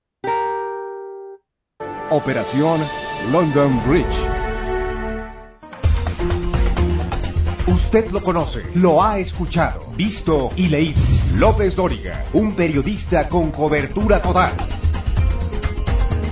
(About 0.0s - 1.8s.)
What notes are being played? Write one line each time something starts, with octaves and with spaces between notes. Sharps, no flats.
G4 A#4